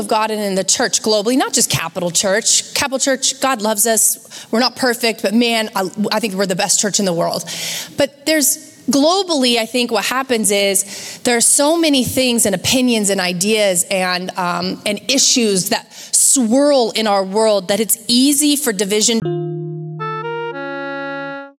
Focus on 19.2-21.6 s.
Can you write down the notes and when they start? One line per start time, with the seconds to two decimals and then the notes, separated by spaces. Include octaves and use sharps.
19.22 D#3 F4
20.00 A4
20.23 A#4
20.53 C#4